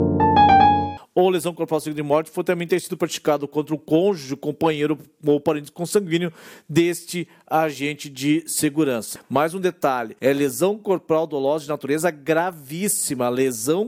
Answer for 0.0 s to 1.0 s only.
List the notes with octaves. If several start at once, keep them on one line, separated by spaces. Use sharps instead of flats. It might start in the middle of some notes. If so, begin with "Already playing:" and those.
Already playing: F#2 D3 F3 A#3
A5
G#5
G5
G#5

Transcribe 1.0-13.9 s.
ou lesão corporal seguida de morte for também ter sido praticado contra o cônjuge, companheiro ou parente consanguíneo deste agente de segurança. Mais um detalhe: é lesão corporal dolosa de natureza gravíssima. Lesão